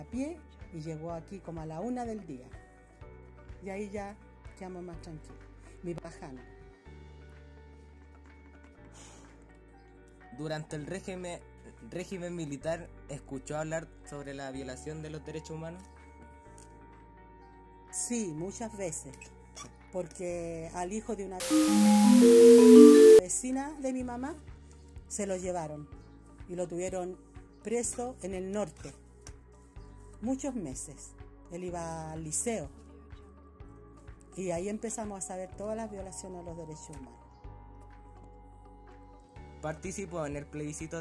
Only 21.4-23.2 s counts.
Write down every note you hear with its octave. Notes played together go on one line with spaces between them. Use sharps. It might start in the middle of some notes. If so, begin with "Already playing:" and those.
Already playing: C5
D#4
G#3
G#3
B3
F4 A#4
B3
B3 A4
D4
F4 A4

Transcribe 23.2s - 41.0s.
vecina de mi mamá se lo llevaron y lo tuvieron preso en el norte. Muchos meses. Él iba al liceo. Y ahí empezamos a saber todas las violaciones a los derechos humanos. ¿Participó en el plebiscito